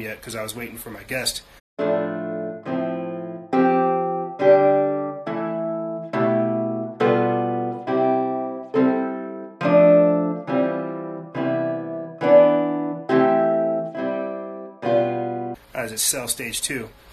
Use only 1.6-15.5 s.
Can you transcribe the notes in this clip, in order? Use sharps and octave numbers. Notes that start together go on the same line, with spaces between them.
A2 F3 A3 D4
A2 F3 C4 E4
F3 C4 G4
D3 G3 D4 G4
E3 A3 E4
B2 A3 E4 G4
B2 G3 B3 F4 A4
C3 G3 C4 E4 G4
G3 C4 E4 A4
F3 A3 D4
E3 G3 C4 F4
C3 E3 G3 B3 E4
E3 B3 D4
E3 A3 C4 E4 G4
G3 C4 E4
B2 G3 B3 F4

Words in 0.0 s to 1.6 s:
yet because I was waiting for my guest